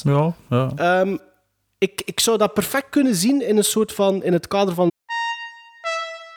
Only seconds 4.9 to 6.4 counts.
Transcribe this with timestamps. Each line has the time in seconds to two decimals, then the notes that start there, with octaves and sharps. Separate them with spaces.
5.10 A#5
5.85 E5